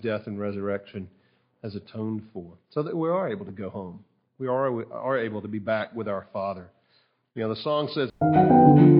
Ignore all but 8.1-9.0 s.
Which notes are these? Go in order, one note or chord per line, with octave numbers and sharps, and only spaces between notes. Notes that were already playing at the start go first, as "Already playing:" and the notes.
D#3 F5
F#3 F#5
B3 G5
D3
F3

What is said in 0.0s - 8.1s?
death and resurrection, has atoned for, so that we are able to go home. We are, we are able to be back with our Father. You know, the song says